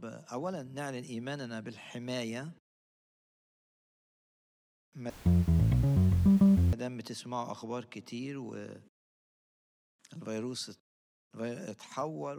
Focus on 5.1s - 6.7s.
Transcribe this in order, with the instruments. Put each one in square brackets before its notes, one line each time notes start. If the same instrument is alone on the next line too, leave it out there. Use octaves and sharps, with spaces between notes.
[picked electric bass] F2
E2
A1
B1
C#3
F#2
F1
G3
G3
F2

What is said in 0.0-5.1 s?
أولا نعلن إيماننا بالحماية. ما